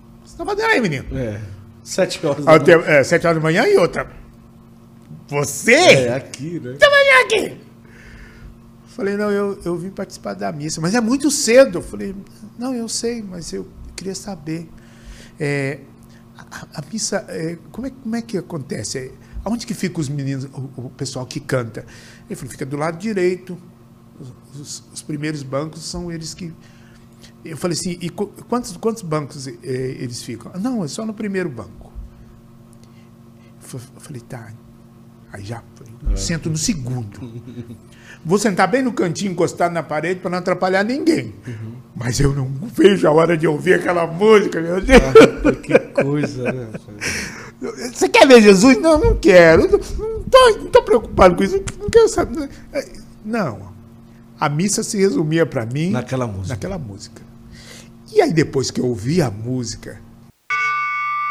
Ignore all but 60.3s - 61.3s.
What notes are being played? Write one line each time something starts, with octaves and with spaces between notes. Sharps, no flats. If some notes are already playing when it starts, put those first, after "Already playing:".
D6 F#6 B6 C#7 E7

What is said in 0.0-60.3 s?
Você está fazendo aí, menino? É, sete horas da manhã. É, sete horas da manhã e outra. Você? É, aqui, né? Você vai aqui? Falei, não, eu, eu vim participar da missa, mas é muito cedo. Falei, não, eu sei, mas eu queria saber. É, a, a, missa, é, como, é, como é que acontece? É, aonde que ficam os meninos, o, o, pessoal que canta? Ele falou, fica do lado direito. Os, os, os, primeiros bancos são eles que. Eu falei assim, e quantos, quantos bancos é, eles ficam? Não, é só no primeiro banco. Eu falei, tá, Aí já é. sento no segundo. Vou sentar bem no cantinho, encostado na parede, para não atrapalhar ninguém. Uhum. Mas eu não vejo a hora de ouvir aquela música, meu Deus. Ah, que coisa, né? Você quer ver Jesus? Não, não quero. Não estou preocupado com isso. Não quero saber. Não. A missa se resumia para mim naquela música. naquela música. E aí, depois que eu ouvi a música